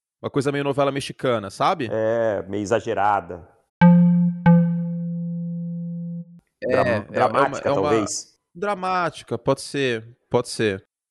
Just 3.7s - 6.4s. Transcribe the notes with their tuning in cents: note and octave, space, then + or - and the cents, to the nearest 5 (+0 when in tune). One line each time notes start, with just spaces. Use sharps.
F3 +0
F3 -40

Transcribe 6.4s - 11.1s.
É, Dra- é- é dramática, uma- é uma- talvez. Dramática, pode ser, pode ser.